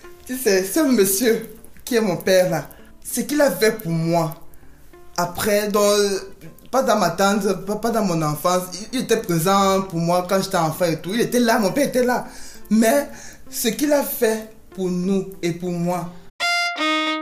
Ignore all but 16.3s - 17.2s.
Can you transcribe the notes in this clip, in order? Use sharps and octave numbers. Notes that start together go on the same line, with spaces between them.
F5
D#4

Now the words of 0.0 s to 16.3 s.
ce monsieur qui est mon père là, ce qu'il a fait pour moi, après, dans, pas dans ma tante, pas, dans mon enfance, il, était présent pour moi quand j'étais enfant et tout. Il était là, mon père était là. Mais ce qu'il a fait pour nous et pour moi,